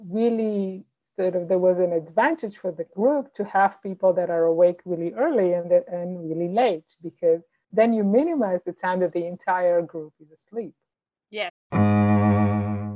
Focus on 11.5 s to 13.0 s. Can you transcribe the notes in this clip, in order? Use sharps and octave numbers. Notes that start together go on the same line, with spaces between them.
G#2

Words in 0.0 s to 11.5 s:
really sort of there was an advantage for the group to have people that are awake really early and, and really late because then you minimize the time that the entire group is asleep. Yes.